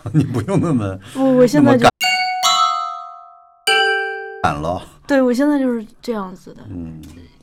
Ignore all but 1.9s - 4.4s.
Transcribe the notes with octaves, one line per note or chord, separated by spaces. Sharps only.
F#5 F#6 C#7 F7
F5 B5 C#6 D#6 E6
G4 A4 G5 G6 D7 F#7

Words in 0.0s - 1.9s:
你不用那么我我现在